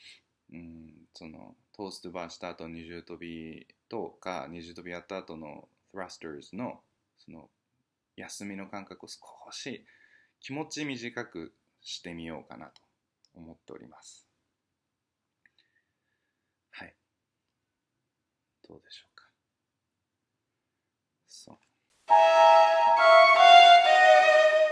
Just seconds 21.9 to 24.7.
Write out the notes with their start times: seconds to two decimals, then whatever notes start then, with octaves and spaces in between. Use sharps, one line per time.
22.11 E5 G#5 A#5
22.99 E5 F5 C#6
23.39 F5 F#5
23.86 D#5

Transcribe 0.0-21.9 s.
うんそのトーストバーした後二重跳びとか二重跳びやった後の thrusters の その休みの間隔を少し気持ち短くしてみようかなと思っておりますはいどうでしょうか。そう。